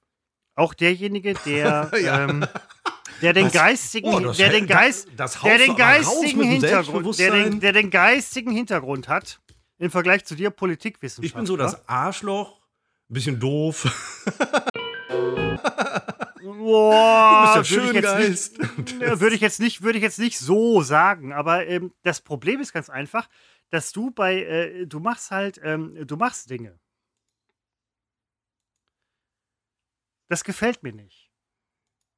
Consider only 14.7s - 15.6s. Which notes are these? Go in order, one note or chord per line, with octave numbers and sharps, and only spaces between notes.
A#4 B5
G6
C3 F#4 A#4 B4
A1 G#4 A#4